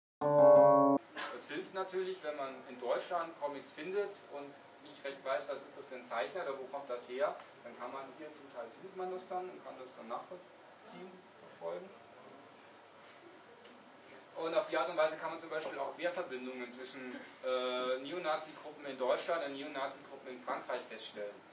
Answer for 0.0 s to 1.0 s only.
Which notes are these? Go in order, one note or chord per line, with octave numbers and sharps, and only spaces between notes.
D3
C#3
C#3